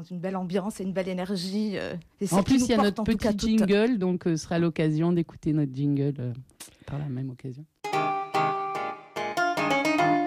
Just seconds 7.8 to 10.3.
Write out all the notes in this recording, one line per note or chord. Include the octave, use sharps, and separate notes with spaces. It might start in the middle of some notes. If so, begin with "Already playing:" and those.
G#4
C3 D#3 G#3 G4
C3 D#3 G#3 G4
A#2 G#3
A#2 G#3
F4
G2 D#3 G#3 D#4
C#4
D#4
G2 D#3 G#3 F4